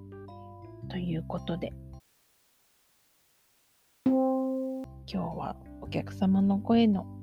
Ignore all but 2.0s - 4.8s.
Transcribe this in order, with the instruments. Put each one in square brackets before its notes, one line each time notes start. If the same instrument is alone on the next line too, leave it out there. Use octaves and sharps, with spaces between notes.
[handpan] C4